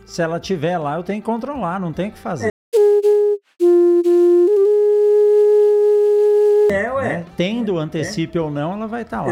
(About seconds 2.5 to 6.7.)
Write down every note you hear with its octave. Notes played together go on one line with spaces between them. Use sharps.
A#4
G#4
G#4
F4
F4
G#4
G4
G#4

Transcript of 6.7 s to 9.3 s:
É, ué. Né? Tendo o antecipe é. ou não, ela vai estar tá lá.